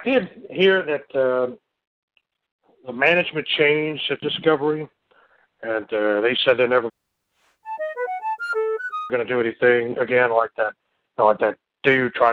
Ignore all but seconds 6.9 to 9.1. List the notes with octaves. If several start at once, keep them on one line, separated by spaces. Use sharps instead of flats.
A5
D#5
B4
F#5
A5
F6
A4
F#6
D#6